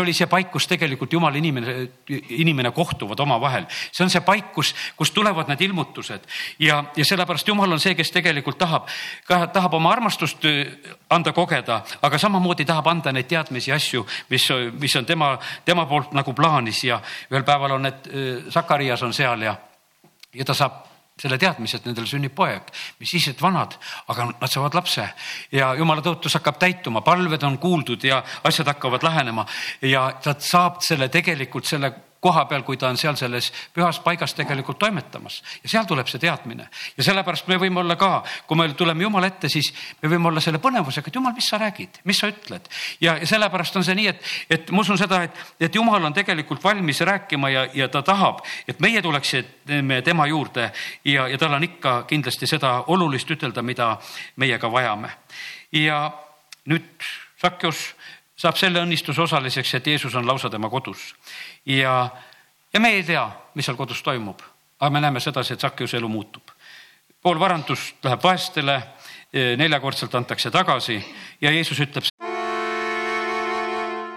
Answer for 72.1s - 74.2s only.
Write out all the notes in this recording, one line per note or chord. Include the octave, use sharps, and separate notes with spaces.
A3 F4 F#4